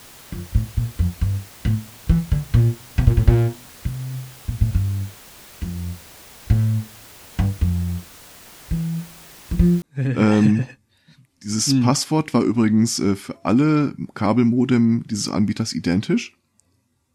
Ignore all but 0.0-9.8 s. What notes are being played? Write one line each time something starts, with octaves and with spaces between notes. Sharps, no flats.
F2
A2
A#2
F2
G2
A2
E3
D3
A#2
C3
A#2
A2
A#2
C3
A#2
A2
G2
F2
A2
G2
F2
E3
E3
F3